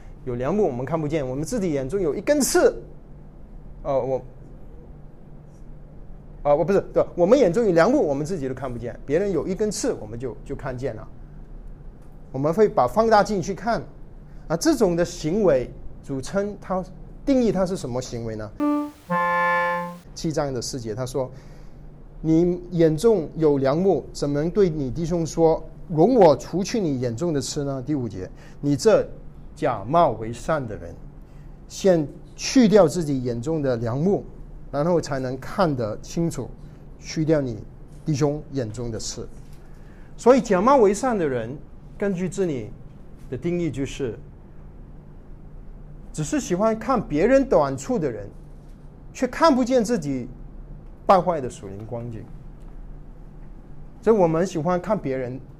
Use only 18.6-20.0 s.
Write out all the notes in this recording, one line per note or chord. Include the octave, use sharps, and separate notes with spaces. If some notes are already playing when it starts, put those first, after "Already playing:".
Already playing: D4
F3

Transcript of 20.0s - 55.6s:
七章的四节他说：“你眼中有梁木，怎么能对你弟兄说，容我除去你眼中的刺呢？”第五节，你这假冒为善的人，先去掉自己眼中的梁木，然后才能看得清楚，去掉你。弟兄眼中的刺，所以假冒为善的人，根据这里的定义，就是只是喜欢看别人短处的人，却看不见自己败坏的属灵光景。所以我们喜欢看别人，